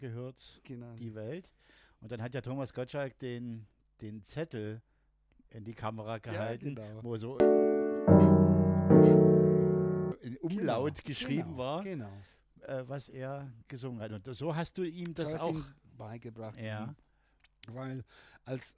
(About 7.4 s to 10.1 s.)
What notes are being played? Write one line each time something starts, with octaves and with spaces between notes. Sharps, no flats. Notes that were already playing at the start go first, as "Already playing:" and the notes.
Already playing: A3 D4 F#4
F#2 D#3 G3
D#3 F#3 A3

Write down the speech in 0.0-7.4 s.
gehört genau. die Welt. Und dann hat ja Thomas Gottschalk den, den Zettel in die Kamera gehalten, genau. wo so